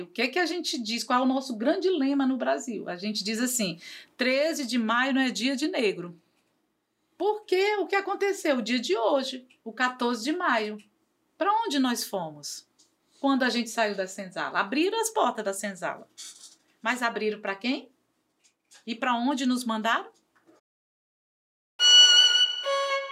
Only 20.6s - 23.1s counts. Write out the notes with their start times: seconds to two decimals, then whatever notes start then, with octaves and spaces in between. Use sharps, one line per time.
21.81 F#6
22.65 C#5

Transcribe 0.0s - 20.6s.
O que é que a gente diz? Qual é o nosso grande lema no Brasil? A gente diz assim: 13 de maio não é dia de negro. Porque o que aconteceu? O dia de hoje, o 14 de maio. Para onde nós fomos? Quando a gente saiu da senzala? Abriram as portas da senzala. Mas abriram para quem? E para onde nos mandaram?